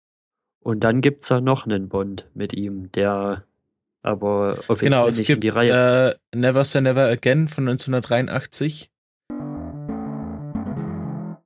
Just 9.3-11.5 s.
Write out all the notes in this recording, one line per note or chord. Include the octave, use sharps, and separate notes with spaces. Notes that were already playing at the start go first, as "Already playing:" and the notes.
Already playing: B3 D4
D3
E2
D3
E2 A3 C#4
D3
E2
D3
F#2 A3 C#4
G#3 B3
C#3
E3 G#3
F#2
C#3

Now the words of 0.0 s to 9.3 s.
Und dann gibt's da noch einen Bond mit ihm, der aber offiziell genau, es nicht gibt, in die Reihe. Äh, Never Say Never Again von 1983.